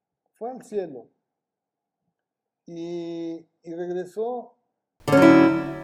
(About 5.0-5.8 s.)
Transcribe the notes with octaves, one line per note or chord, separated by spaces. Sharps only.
D3 F#3 C#4 E4